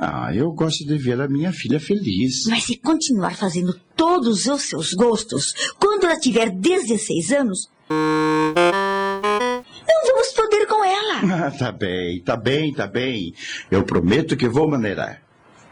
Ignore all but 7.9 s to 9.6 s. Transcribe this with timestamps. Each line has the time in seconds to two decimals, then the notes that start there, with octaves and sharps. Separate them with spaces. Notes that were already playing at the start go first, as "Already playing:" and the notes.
Already playing: D#3
8.56 F3
8.72 G3
9.23 G#3
9.40 B3